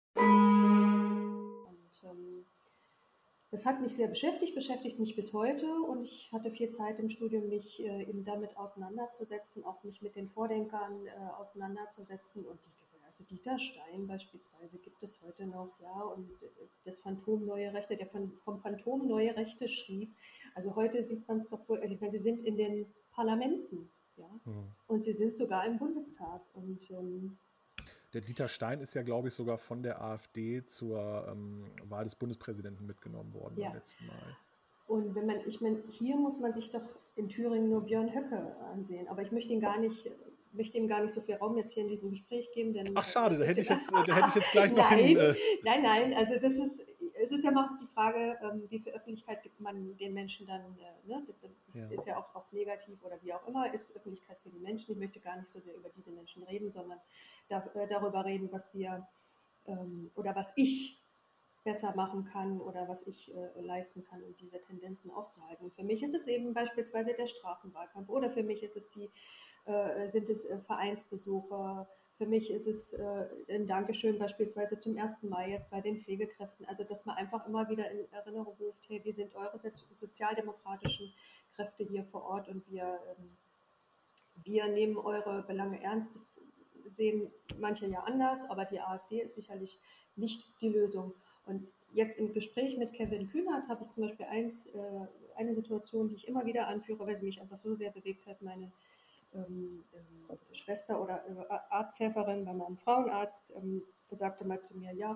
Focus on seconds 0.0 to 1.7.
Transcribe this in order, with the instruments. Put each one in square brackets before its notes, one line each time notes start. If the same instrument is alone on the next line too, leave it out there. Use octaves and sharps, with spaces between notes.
[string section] G#3 [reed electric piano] A#4 B5